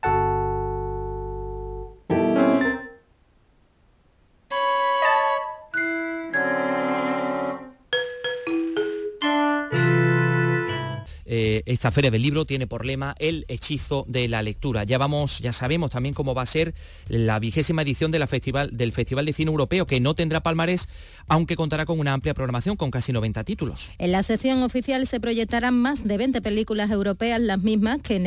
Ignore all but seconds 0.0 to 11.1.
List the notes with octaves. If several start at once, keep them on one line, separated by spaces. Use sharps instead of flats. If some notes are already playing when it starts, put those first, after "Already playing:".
G1 F#4 A4 F#5 A5
B2 G3 E4 G4 A4 A#4
C4 C#4
C#2 A#4 A6
C#5 B5
D#5 A5
E4 F#6 C7
D3 F#3 C4 C#4 G#6
B4
B4
E4
G#4
D4 E5 C6
C3 E3 F#3 F4 A4 B4
C2 G#2 E4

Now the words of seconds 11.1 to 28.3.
Eh, esta Feria del Libro tiene por lema el hechizo de la lectura. Ya vamos, ya sabemos también cómo va a ser la vigésima edición de la festival, del Festival de Cine Europeo, que no tendrá palmarés, aunque contará con una amplia programación con casi 90 títulos. En la sección oficial se proyectarán más de 20 películas europeas, las mismas que en